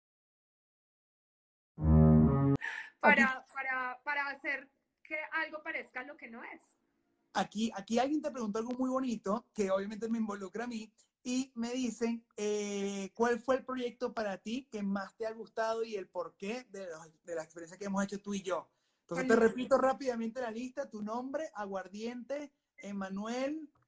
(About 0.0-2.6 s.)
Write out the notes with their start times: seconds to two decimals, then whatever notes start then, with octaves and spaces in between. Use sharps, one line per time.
1.82 D#2
2.24 C#3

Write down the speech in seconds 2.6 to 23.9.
para, para, para hacer que algo parezca lo que no es. Aquí, aquí alguien te preguntó algo muy bonito, que obviamente me involucra a mí, y me dicen, eh, ¿cuál fue el proyecto para ti que más te ha gustado y el porqué de, los- de la experiencia que hemos hecho tú y yo? Entonces te repito rápidamente la lista, tu nombre, Aguardiente, Emanuel,